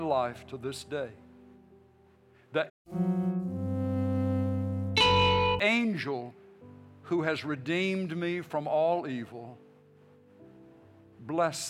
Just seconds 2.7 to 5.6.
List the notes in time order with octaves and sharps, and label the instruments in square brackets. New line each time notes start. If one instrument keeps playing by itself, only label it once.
[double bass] F3 F#3
G2 C4
[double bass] F#1 [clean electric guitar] A4 B4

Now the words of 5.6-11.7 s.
angel who has redeemed me from all evil, bless